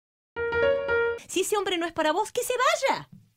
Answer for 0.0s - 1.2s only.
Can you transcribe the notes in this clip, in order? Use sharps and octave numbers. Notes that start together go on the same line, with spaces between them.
A#4
A#4
C#5
A#4